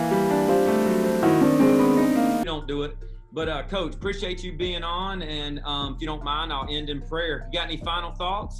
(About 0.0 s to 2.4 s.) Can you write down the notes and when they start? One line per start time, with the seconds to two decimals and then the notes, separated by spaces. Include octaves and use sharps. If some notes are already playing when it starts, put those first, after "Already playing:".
Already playing: E3 A#3
0.11 G3
0.30 D4
0.48 C4 F4 G4
0.67 A3
0.86 F#3
1.04 C4
1.23 D#3 E4 F#4
1.41 D#3 C4 D4
1.59 G#3 C4 D4
1.79 B3
1.97 D#4
2.16 A#3